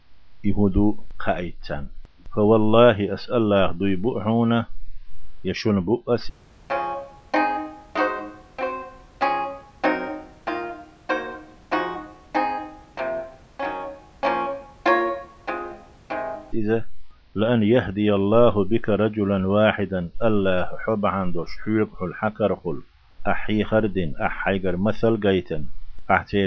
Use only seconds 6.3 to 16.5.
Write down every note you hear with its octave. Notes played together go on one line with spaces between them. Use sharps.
C#3 F3 G#3 C#4
C4 D#4 G#4
G#3 D#4 F#4 C5
C4 F#4 C5
F3 G#3 C#4 G#4
F#3 C4 D#4 A#4
D#3 A#3 F4
A#3 D#4 F#4 C5
F3 G#3 D#4 F#4
C4 D#4 G#4
C3 F3 A#3
D#3 F#3 C#4
F3 A#3 C#4
A#3 F4 A#4 C#5
G#3 C4 F4
C3 D#3 G#3